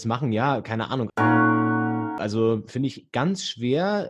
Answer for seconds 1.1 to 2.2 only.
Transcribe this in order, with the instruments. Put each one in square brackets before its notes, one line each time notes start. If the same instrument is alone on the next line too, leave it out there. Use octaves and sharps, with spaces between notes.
[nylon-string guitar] A#2 [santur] C#4 A#4 F5 [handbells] D#4 A4 [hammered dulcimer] F#5 C#6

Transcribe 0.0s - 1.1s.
machen? Ja, keine Ahnung.